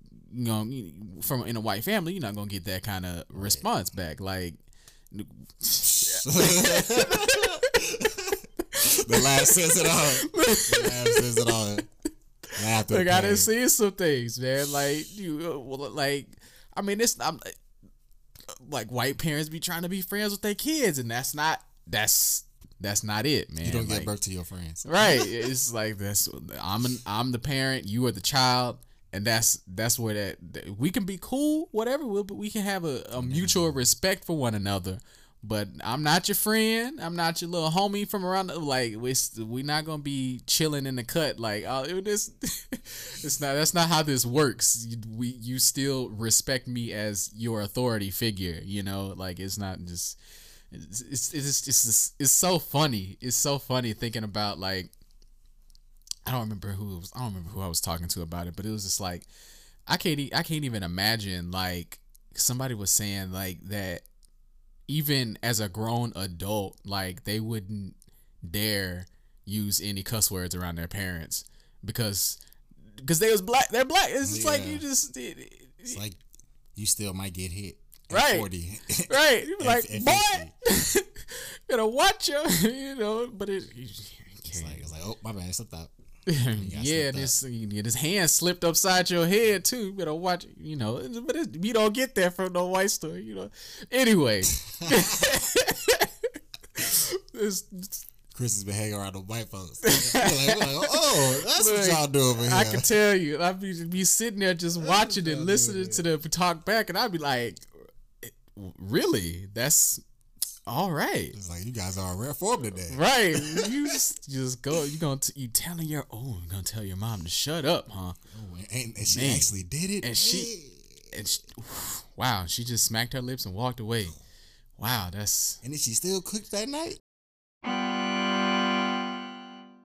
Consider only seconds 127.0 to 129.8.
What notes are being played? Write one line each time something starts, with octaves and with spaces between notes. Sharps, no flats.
G3 B3 F4 G5 F#6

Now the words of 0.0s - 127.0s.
know from in a white family you're not gonna get that kind of response back like the laugh says it all. The laugh says it all. Laugh Like I done seen some things, man. Like you, uh, like I mean, it's I'm like white parents be trying to be friends with their kids, and that's not that's that's not it, man. You don't Like, give birth to your friends. right? It's like this. I'm an, I'm the parent, you are the child, and that's that's where that, that- we can be cool, whatever. We'll, but we can have a, a mutual respect for one another. But I'm not your friend. I'm not your little homie from around. The, like we we not gonna be chilling in the cut. Like oh, it this it's not. That's not how this works. You, we you still respect me as your authority figure. You know, like it's not just. It's it's it's it's, it's, it's so funny. It's so funny thinking about like I don't remember who was. I don't remember who I was talking to about it, but it was just like I can't. I can't even imagine like somebody was saying like that. Even as a grown adult, like they wouldn't dare use any cuss words around their parents because because they was black. They're black. It's just like you just it, it- It's like you still might get hit. Right. 40. right. You be like, boy, 50. you gotta watch your, you know. But it, you, It's like it's like oh my bad, slipped out. yeah, this yeah, this hand slipped upside your head too. You better watch, you know. But it, you don't get that from no white store, you know. Anyway, this, Chris has been hanging around the white folks. We're like, we're like, oh, that's what y'all do over here. I can tell you, I'd be, be sitting there just watching and listening to them talk back, and I'd be like, really? That's all right. it's like you guys are rare form today. Right, you just, just go. You gonna t- you telling your oh, you gonna tell your mom to shut up, huh? Oh, and, and she Man. actually did it. And she- And she, wow, she just smacked her lips and walked away. Wow, that's and then she still cooked that night.